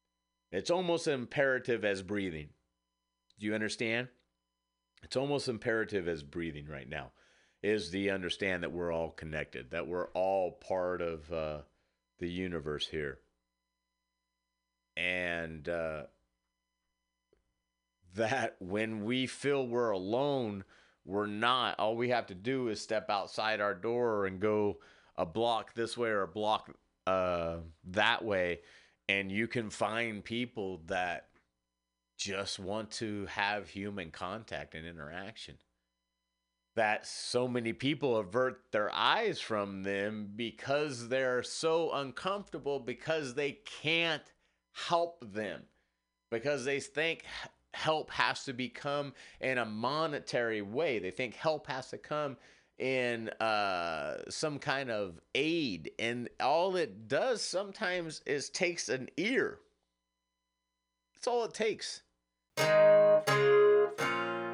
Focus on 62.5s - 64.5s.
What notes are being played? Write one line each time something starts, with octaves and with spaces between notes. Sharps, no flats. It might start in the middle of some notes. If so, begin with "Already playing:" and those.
D#3 G#3 D#4
C#3 G#3 F4 G#4
A#2 F3 C#4 F4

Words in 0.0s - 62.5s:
it's almost imperative as breathing. Do you understand? It's almost imperative as breathing right now is the understand that we're all connected, that we're all part of uh, the universe here. And uh, that when we feel we're alone, we're not. All we have to do is step outside our door and go a block this way or a block uh, that way, and you can find people that just want to have human contact and interaction. That so many people avert their eyes from them because they're so uncomfortable because they can't help them because they think help has to become in a monetary way. They think help has to come in uh, some kind of aid, and all it does sometimes is takes an ear. That's all it takes.